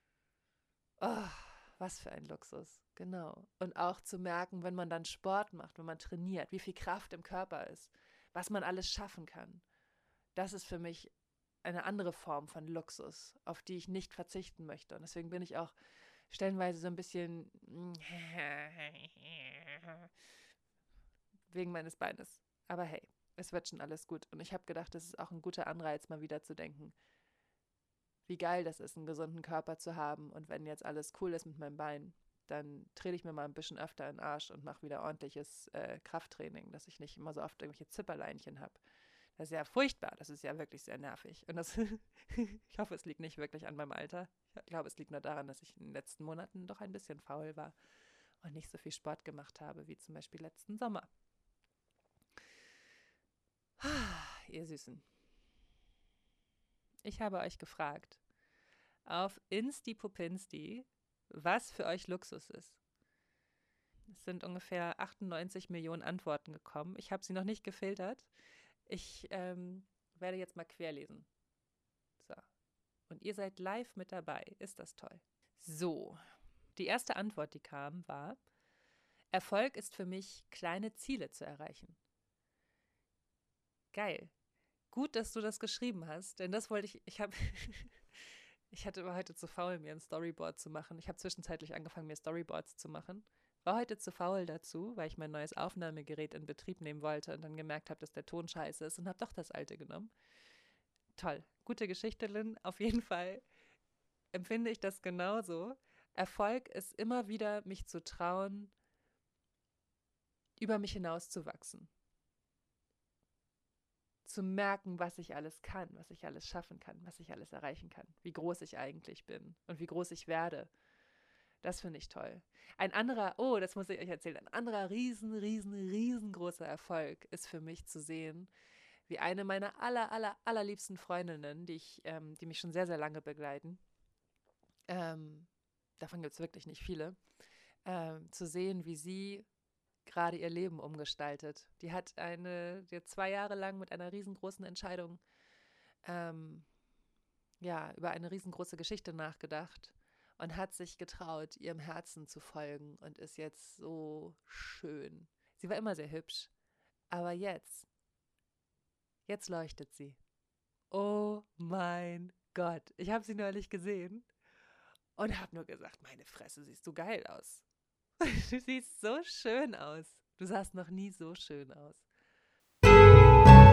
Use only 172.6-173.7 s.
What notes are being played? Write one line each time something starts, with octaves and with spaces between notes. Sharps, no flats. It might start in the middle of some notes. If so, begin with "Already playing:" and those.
G1 G#4 A4 B4
B1
C2 G2 B4 C#5 A5